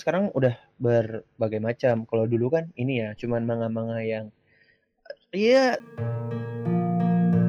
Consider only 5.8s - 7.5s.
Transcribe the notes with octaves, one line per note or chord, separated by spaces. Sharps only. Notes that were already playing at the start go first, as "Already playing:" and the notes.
Already playing: A#3
A#2
A#3
F3
A#3
A#2